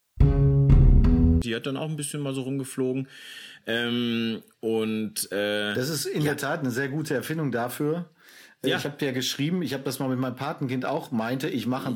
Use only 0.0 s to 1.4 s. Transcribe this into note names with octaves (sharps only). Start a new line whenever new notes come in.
C#3
D#1 C2
E2